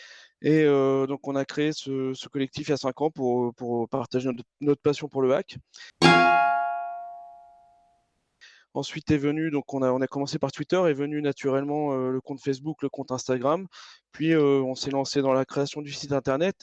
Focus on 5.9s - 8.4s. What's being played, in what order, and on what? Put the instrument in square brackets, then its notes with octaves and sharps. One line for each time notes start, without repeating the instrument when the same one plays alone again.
[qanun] F5 G#5 A#5 C#6